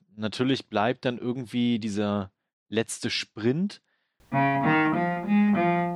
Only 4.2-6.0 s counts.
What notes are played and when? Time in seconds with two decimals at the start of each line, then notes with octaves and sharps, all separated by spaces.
4.33 C#3
4.64 D#3
4.95 F3
5.26 G#3
5.56 F3